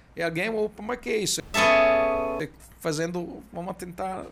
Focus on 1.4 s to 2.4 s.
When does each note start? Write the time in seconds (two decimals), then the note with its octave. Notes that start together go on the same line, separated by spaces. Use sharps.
1.54 B3 C#4 G#4 A4 E5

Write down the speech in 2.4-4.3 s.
É fazendo, vamos tentar.